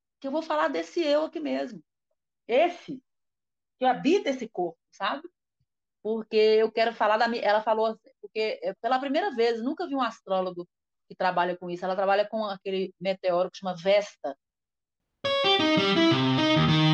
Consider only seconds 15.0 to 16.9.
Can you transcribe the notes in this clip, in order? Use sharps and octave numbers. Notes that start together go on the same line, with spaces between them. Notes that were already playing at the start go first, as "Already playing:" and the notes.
C#5
G4
D#4
G3
E4
C3
D#4
D#2
D#3